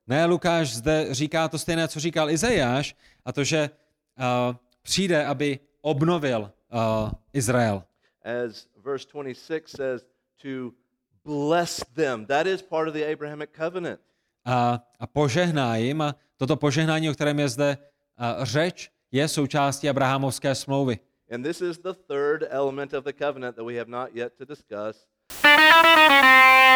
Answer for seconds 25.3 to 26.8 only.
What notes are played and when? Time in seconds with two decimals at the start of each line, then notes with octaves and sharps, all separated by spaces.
25.45 D4
25.58 D#4
25.70 E4
25.84 E4
25.96 D#4
26.10 C#4
26.23 C4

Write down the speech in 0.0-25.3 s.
Ne, Lukáš zde říká to stejné, co říkal Izajáš, a to, že uh, přijde, aby obnovil uh, Izrael. As verse 26 says, to bless them. That is part of the Abrahamic covenant. A, a požehná jim, a toto požehnání, o kterém je zde uh, řeč, je součástí Abrahamovské smlouvy. And this is the third element of the covenant that we have not yet to discuss.